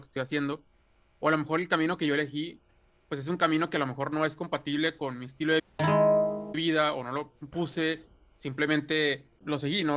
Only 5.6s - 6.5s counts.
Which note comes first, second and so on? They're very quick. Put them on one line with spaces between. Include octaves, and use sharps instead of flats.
D#3 E4 G#3